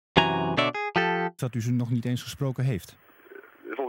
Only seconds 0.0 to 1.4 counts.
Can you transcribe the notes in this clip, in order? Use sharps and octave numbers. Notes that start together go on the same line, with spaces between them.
F#2 C3 E3 F#4 G#5 A#5
B2 D3 D4 C#5 D5 E5
G#4
F3 G4 A4